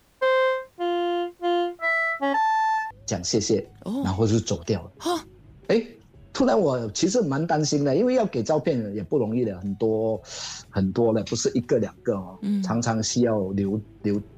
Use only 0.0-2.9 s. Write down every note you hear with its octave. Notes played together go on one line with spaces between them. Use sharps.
C5
F4
F4
E5
C#4
A5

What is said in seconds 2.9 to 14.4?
讲谢谢，然后就走掉了。哈，哎，突然我其实蛮担心的，因为要给照片也不容易的，很多很多的，不是一个两个哦，常常需要留留